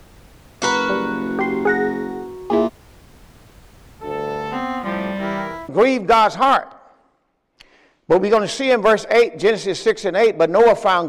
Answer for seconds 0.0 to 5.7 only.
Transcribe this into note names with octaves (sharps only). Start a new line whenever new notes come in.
F#1 F#4 A#4 B4
G3
G4 C6
G#4 F#5 A#6
A#2 E4 G#4
D2 G2 A4
B3 C4
A2 C3 F3 G3 G4
E3 E4 G4 A#4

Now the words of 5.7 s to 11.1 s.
to grieve God's heart. But we're going to see in verse 8, Genesis 6 and 8, but Noah found